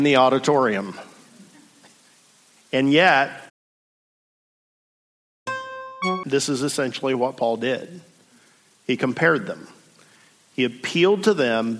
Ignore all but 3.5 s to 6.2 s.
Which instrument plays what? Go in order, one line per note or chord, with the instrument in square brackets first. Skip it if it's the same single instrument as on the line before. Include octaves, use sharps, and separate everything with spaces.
[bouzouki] C5
[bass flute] F#3 [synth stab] C#6